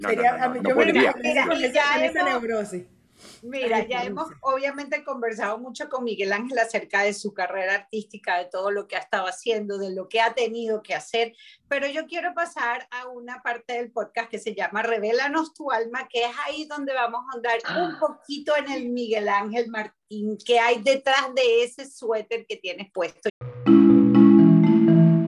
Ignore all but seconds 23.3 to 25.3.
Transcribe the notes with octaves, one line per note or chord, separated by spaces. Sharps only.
B2
G#3 C#4 E4
B2
G#3 C#4 E4
E3
A3 E4
E3